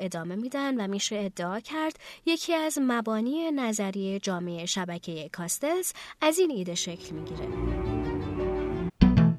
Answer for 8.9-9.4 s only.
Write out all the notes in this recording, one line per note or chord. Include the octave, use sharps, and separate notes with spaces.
B1 F#3 B3
B2 E3 A3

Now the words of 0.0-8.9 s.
ادامه میدن و میشه ادعا کرد یکی از مبانی نظریه جامعه شبکه کاستلز از این ایده شکل می‌گیره.